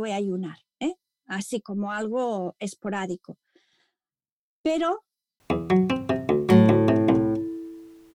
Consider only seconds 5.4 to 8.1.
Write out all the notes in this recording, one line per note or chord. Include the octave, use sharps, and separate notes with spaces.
E2
F#3
C4
C3
D2
A2 F#3
D2
C3
C2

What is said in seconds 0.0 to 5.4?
voy a ayunar, ¿eh? así como algo esporádico. Pero